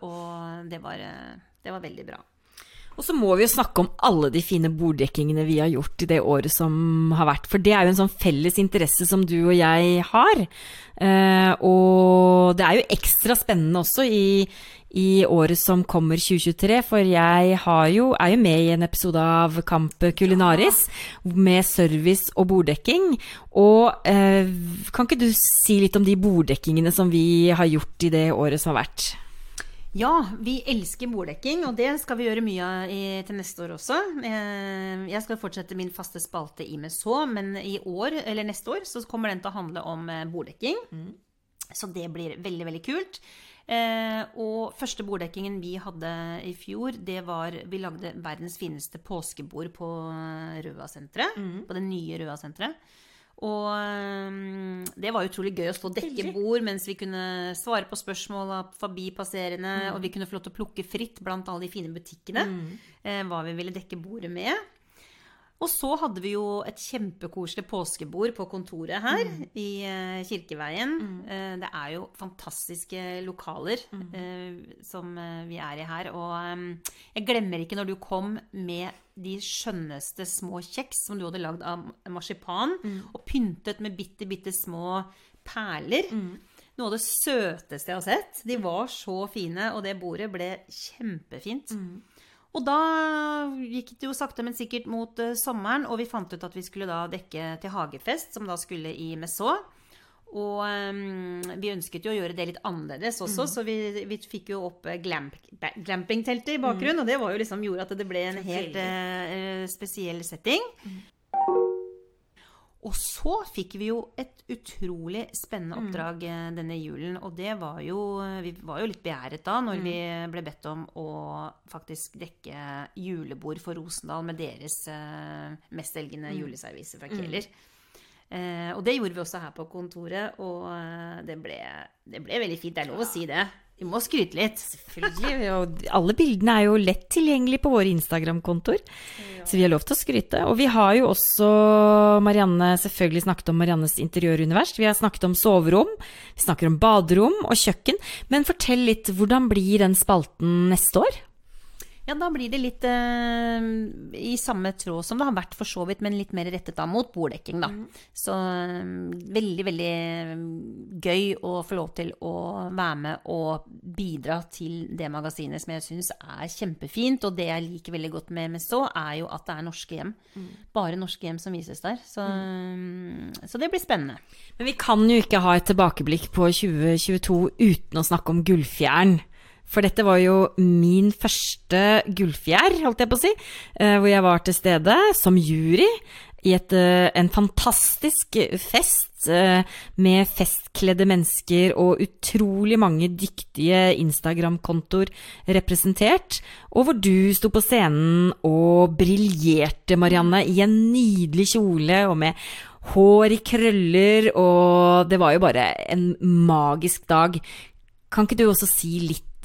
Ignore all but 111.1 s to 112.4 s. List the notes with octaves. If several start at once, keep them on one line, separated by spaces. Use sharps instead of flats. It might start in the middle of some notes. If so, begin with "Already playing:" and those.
G5
A#5
F#4
A#4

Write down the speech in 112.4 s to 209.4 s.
Og så fikk vi jo et utrolig spennende oppdrag mm. denne julen. Og det var jo Vi var jo litt begjæret da når vi ble bedt om å faktisk dekke julebord for Rosendal med deres eh, mestselgende mm. juleservise fra Kjeller. Eh, og det gjorde vi også her på kontoret, og eh, det, ble, det ble veldig fint. Det er lov å si det. Vi må skryte litt. Selvfølgelig. Og alle bildene er jo lett tilgjengelige på våre Instagram-kontoer, så vi har lov til å skryte. Og vi har jo også Marianne selvfølgelig snakket om Mariannes interiørunivers. Vi har snakket om soverom, vi snakker om baderom og kjøkken. Men fortell litt, hvordan blir den spalten neste år? Ja, da blir det litt eh, i samme tråd som det har vært for så vidt, men litt mer rettet da mot borddekking, da. Så eh, veldig, veldig gøy å få lov til å være med og bidra til det magasinet som jeg syns er kjempefint. Og det jeg liker veldig godt med Messot, er jo at det er norske hjem. Bare norske hjem som vises der. Så, så det blir spennende. Men vi kan jo ikke ha et tilbakeblikk på 2022 uten å snakke om Gullfjern. For dette var jo min første gullfjær, holdt jeg på å si, eh, hvor jeg var til stede som jury i et, eh, en fantastisk fest eh, med festkledde mennesker og utrolig mange dyktige Instagram-kontoer representert, og hvor du sto på scenen og briljerte, Marianne, i en nydelig kjole og med hår i krøller, og det var jo bare en magisk dag. Kan ikke du også si litt